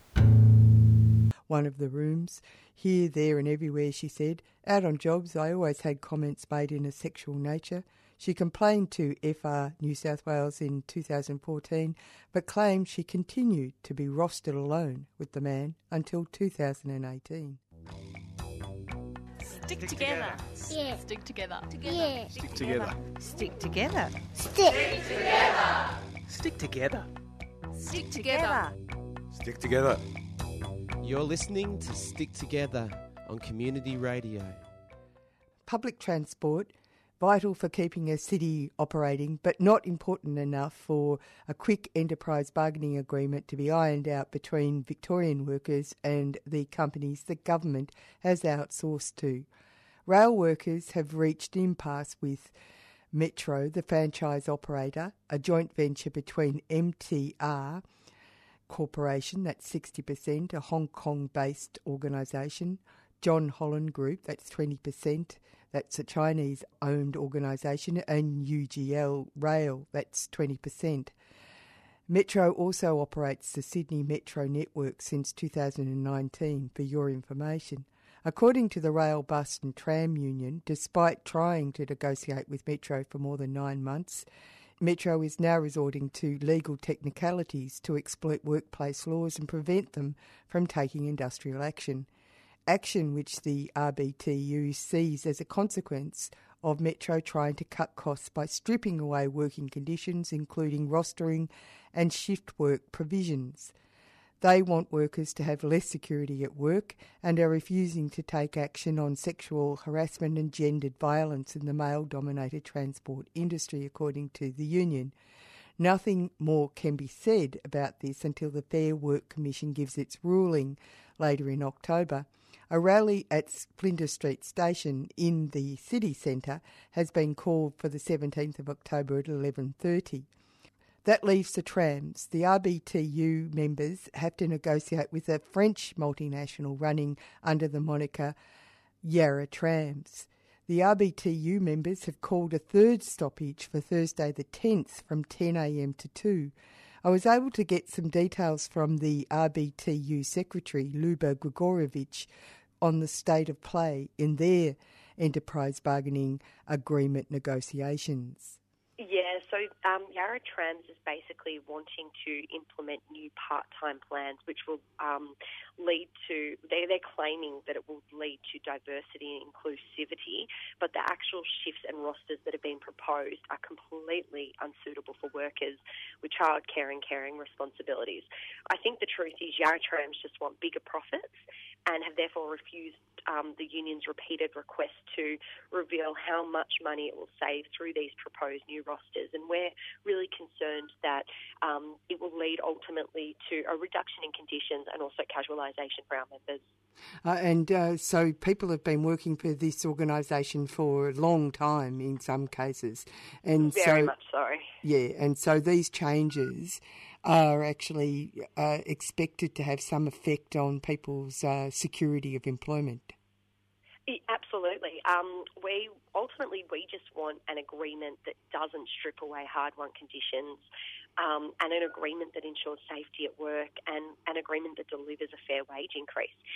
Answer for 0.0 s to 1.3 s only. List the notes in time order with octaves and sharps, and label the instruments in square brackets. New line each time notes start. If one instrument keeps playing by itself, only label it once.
[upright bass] E2 A2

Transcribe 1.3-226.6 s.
one of the rooms. Here, there, and everywhere, she said. Out on jobs, I always had comments made in a sexual nature. She complained to FR New South Wales in 2014, but claimed she continued to be rostered alone with the man until 2018. Stick together. Yeah. Stick together. Yeah. Stick together. Stick together. Stick. Together. Stick together. Stick together. Stick together. You're listening to Stick Together on Community Radio. Public transport vital for keeping a city operating, but not important enough for a quick enterprise bargaining agreement to be ironed out between Victorian workers and the companies the government has outsourced to. Rail workers have reached impasse with Metro, the franchise operator, a joint venture between MTR Corporation, that's 60%, a Hong Kong based organisation, John Holland Group, that's 20%, that's a Chinese owned organisation, and UGL Rail, that's 20%. Metro also operates the Sydney Metro network since 2019, for your information. According to the Rail, Bus and Tram Union, despite trying to negotiate with Metro for more than nine months, Metro is now resorting to legal technicalities to exploit workplace laws and prevent them from taking industrial action. Action which the RBTU sees as a consequence of Metro trying to cut costs by stripping away working conditions, including rostering and shift work provisions. They want workers to have less security at work and are refusing to take action on sexual harassment and gendered violence in the male dominated transport industry, according to the union. Nothing more can be said about this until the Fair Work Commission gives its ruling later in October. A rally at Flinders Street Station in the city centre has been called for the 17th of October at 11:30. That leaves the trams. The RBTU members have to negotiate with a French multinational running under the moniker Yarra Trams. The RBTU members have called a third stoppage for Thursday the 10th from 10am to 2. I was able to get some details from the RBTU secretary, Luba Grigorovitch, on the state of play in their enterprise bargaining agreement negotiations. So um, Yarra Trams is basically wanting to implement new part-time plans, which will um, lead to. They, they're claiming that it will lead to diversity and inclusivity, but the actual shifts and rosters that have been proposed are completely unsuitable for workers with childcare and caring responsibilities. I think the truth is Yarra Trams just want bigger profits and have therefore refused um, the union's repeated request to reveal how much money it will save through these proposed new rosters. And we're really concerned that um, it will lead ultimately to a reduction in conditions and also casualisation for our members. Uh, and uh, so people have been working for this organisation for a long time in some cases. And Very so, much so. Yeah, and so these changes are actually uh, expected to have some effect on people's uh, security of employment. Absolutely. Um, we ultimately we just want an agreement that doesn't strip away hard-won conditions, um, and an agreement that ensures safety at work, and an agreement that delivers a fair wage increase.